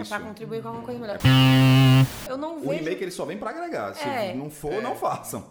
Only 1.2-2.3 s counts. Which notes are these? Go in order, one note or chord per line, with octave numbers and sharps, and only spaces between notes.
C3